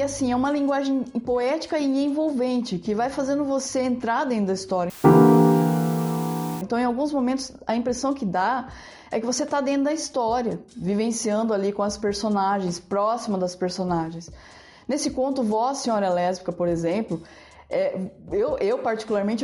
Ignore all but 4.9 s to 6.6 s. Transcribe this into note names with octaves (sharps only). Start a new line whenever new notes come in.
D3 E3 A#3 G4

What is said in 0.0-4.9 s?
assim, é uma linguagem poética e envolvente que vai fazendo você entrar dentro da história.